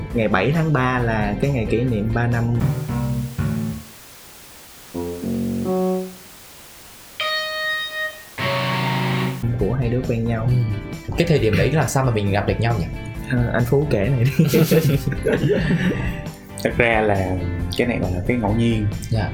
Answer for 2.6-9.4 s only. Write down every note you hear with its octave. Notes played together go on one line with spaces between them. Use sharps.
B2 D3 D#3
C2 A#2
D2 A2 E3 A3
F2
F#1
F#3
D#5
C3 F#3